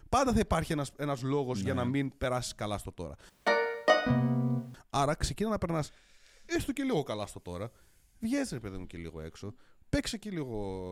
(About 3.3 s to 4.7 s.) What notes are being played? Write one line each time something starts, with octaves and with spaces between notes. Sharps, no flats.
A#4 D5 F#5
D#5 F#5
C3 A#3 B3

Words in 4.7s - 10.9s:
Άρα ξεκίνα να περνάς έστω και λίγο καλά στο τώρα. Βγες ρε παιδί μου και λίγο έξω. Παίξε και λίγο.